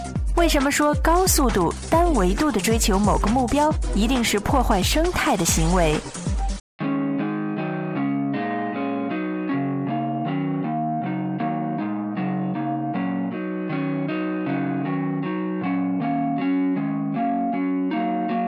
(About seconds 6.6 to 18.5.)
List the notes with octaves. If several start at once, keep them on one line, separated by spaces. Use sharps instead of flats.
D#3 G#3 C#4
D#3 G#3 D#4
D#3 F#3 D#4
C#3 G#3 C#4
A#2 G#3 D#4
A#2 G#3 C#4
F#3 D#4
C#3 F#3 C#4
C#3 A#3 D#4
D#3 F#3 C#4
D#3 A#3 D#4
C#3 F#3 D#4
D#3 F#3 A#3 D#4
A#2 G#3 D#4
C#3 F#3 D#4
C#3 A#3 D#4
A#2 F#3 A#3 C#4
F#3 D#4
D#3 F#3 C#4
F#3 D#4
C#3 F#3 D#4
D#3 F#3 C#4
F#3 D#4
A#2 F#3 C#4
D#3 A#3 C#4
F#3 C#4
D#3 G#3 C#4
F#3 A#3 C#4
F#3 C#4
F#3 A#3 D#4
F#3 A#3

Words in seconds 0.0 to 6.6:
为什么说高速度、单维度的追求某个目标一定是破坏生态的行为？